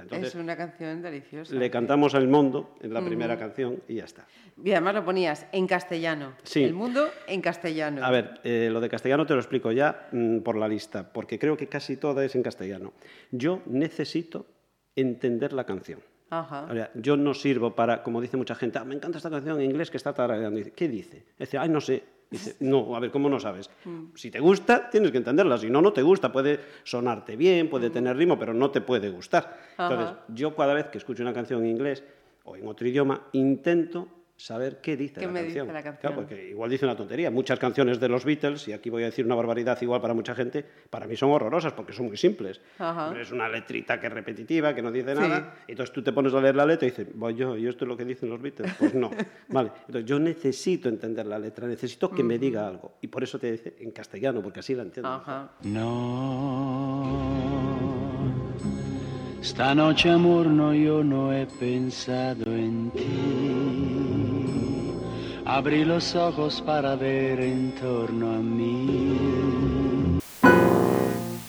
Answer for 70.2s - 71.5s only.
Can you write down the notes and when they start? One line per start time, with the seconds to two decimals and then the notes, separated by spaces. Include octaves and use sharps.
70.44 C2 F#2 A#2 F3 B4 F#6